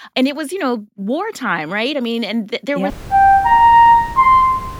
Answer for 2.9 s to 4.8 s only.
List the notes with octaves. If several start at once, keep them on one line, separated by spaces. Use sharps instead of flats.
G5
A#5
C6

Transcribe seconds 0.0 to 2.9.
And it was, you know, wartime, right? I mean, and th- there yeah.